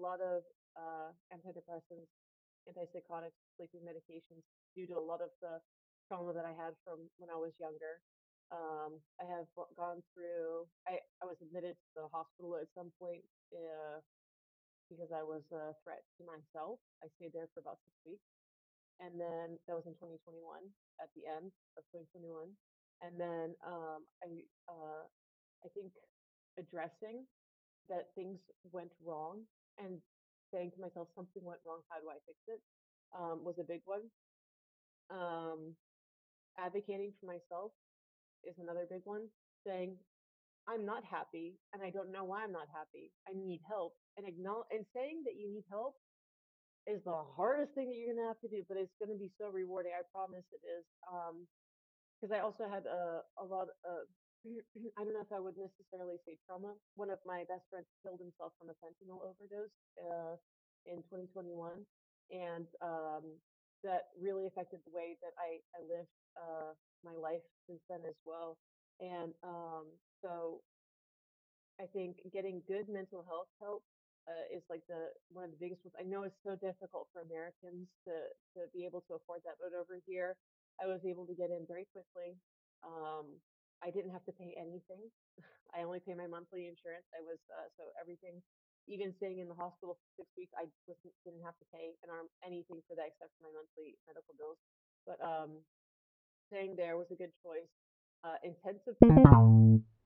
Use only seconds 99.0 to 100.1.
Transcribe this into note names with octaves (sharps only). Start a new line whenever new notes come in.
A#3
D#3
C4
C#3
A2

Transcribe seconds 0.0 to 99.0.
lot of uh antidepressants, antipsychotics, sleeping medications due to a lot of the trauma that I had from when I was younger. Um, I have gone through. I I was admitted to the hospital at some point uh, because I was a threat to myself. I stayed there for about six weeks and then that was in 2021 at the end of 2021 and then um i uh i think addressing that things went wrong and saying to myself something went wrong how do i fix it um was a big one um advocating for myself is another big one saying i'm not happy and i don't know why i'm not happy i need help and acknowledge and saying that you need help is the hardest thing that you're gonna have to do, but it's gonna be so rewarding. I promise it is. Um, because I also had a a lot of I don't know if I would necessarily say trauma. One of my best friends killed himself from a fentanyl overdose uh, in 2021, and um, that really affected the way that I I lived uh, my life since then as well. And um, so I think getting good mental health help uh, is like the one of the biggest ones. I know it's so difficult for Americans to to be able to afford that, but over here, I was able to get in very quickly. Um, I didn't have to pay anything. I only pay my monthly insurance. I was uh, so everything, even staying in the hospital for six weeks, I didn't have to pay an arm anything for that except for my monthly medical bills. But um, staying there was a good choice. Uh, intensive